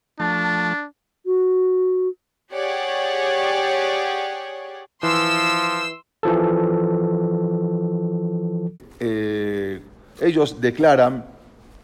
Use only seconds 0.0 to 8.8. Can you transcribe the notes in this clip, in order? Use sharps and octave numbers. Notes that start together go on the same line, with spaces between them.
F3 A3 D4 A5
F#4
G4 G#4 C#5 D5 F#5
E3 F3 C6 E6
E3 F3 A4